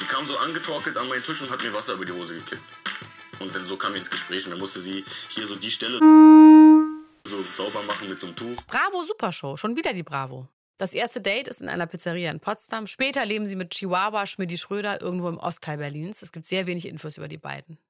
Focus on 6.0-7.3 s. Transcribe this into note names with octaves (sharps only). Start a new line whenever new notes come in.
D#4